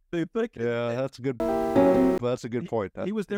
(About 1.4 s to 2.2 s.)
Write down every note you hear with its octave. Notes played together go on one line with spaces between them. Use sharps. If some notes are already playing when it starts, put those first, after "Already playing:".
Already playing: A#3 E4
G4
F#3 C#4
C4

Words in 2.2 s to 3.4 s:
That's a good point. He, he was there.